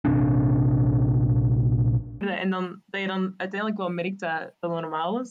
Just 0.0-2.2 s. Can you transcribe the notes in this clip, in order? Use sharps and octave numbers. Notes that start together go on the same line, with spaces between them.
A#1 C3 C4 D4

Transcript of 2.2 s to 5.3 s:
Dat, en dan, dat je dan uiteindelijk wel merkt dat dat normaal is.